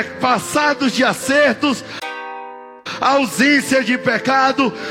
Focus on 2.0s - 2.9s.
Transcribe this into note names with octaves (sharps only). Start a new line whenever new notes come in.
B3 D#4 G4 C#5